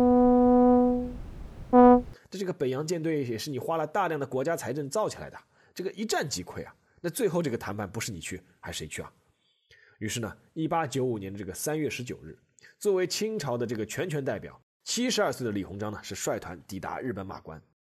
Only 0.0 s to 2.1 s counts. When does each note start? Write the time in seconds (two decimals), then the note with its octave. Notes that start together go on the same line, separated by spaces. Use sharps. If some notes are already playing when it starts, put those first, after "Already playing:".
Already playing: B3
1.73 B3